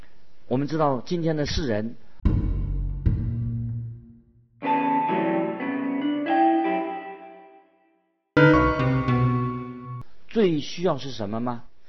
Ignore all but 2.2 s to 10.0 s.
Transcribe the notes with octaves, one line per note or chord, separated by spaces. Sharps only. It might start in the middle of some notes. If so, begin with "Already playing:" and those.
F#1 D4
A#2
E2 C#3 B3 B4 A5
C3 E3 F#3 G3 A3
C2 G2 C#3 B3
D4
E4 E5 G5
F#2 E4 G4
D3 D#4 B4 F6
B1 C#6
C3
B2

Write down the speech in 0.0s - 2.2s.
我们知道今天的世人